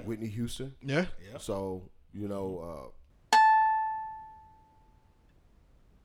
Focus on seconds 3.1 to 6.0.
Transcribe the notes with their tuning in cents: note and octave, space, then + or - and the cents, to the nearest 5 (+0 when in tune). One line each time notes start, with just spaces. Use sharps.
A5 -5